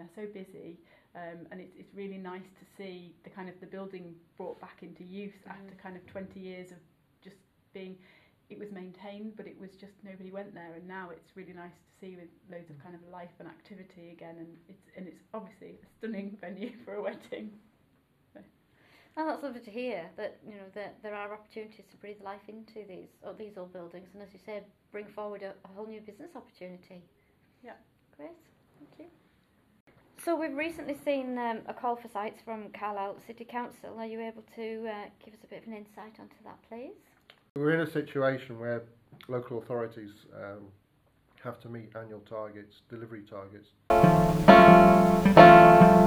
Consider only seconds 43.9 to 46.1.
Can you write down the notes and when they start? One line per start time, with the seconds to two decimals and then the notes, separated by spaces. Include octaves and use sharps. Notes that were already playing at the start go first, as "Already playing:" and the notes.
Already playing: A3 C#4 F4
44.03 D#3 F3
44.48 G3 A3 C#4 F4
44.58 F#3
44.68 F3 G3
45.25 G3
45.36 E3 F#3 A3 C#4 F4
45.81 F3 G3